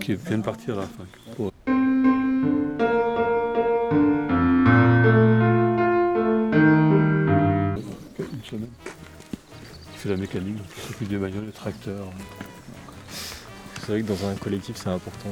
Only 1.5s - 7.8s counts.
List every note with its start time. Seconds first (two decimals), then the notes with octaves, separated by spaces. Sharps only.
1.67 C4
2.04 C4
2.43 D3
2.79 A#3
3.16 A#3
3.55 A#3
3.91 D3
4.29 F2
4.66 A#2
5.04 A3
5.40 F4
5.78 F4
6.15 A3
6.52 D#3
6.90 G3
7.27 G2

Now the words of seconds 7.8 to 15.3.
euh, une semaine. Il fait la mécanique, donc il s'occupe des bagnoles, des tracteurs. C'est vrai que dans un collectif, c'est important